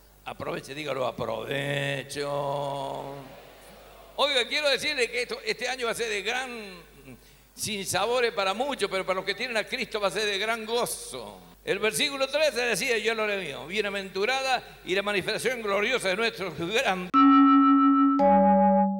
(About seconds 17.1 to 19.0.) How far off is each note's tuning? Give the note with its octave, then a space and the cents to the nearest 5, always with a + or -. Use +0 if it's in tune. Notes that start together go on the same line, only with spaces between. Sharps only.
C#4 +0 E6 +0
G3 +0 D5 -45 G#5 +0